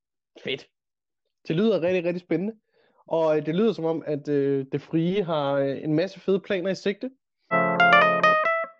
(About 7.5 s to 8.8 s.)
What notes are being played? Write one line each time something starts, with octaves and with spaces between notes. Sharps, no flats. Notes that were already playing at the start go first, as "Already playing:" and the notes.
Already playing: C#3 F3 A3 E5
F5
D5
D#5
D#5
E5